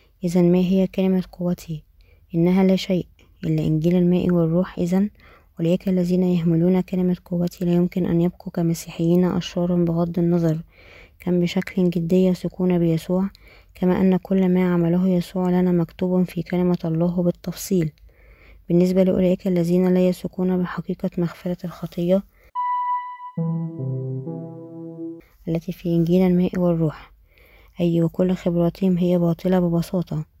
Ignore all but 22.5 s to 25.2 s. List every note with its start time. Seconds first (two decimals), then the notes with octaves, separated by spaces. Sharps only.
22.55 B5
23.37 E3
23.78 C3
24.26 E3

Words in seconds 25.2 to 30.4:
التي في إنجيل الماء والروح أي وكل خبراتهم هي باطلة ببساطة.